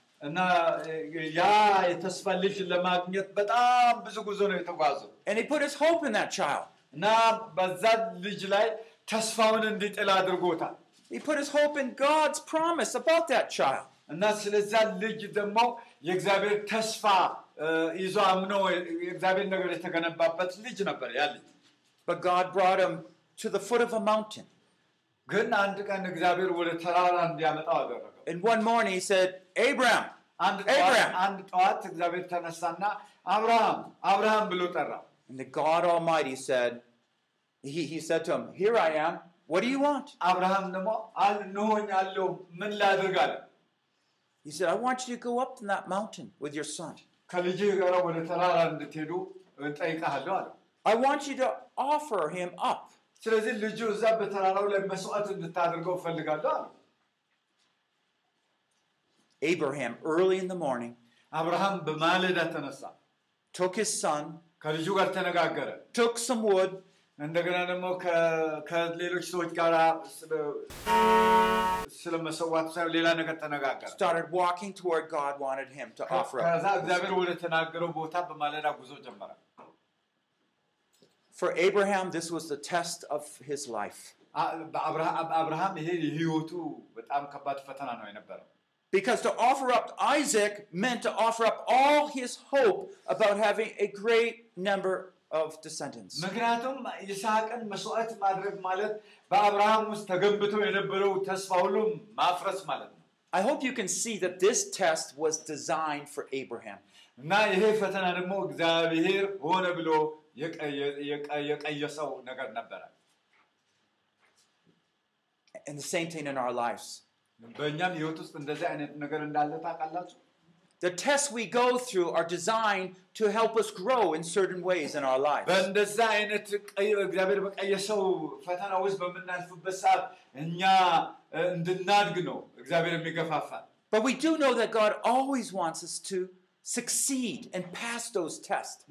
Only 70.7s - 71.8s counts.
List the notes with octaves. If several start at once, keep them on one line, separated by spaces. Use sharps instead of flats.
F#3 A3 A#5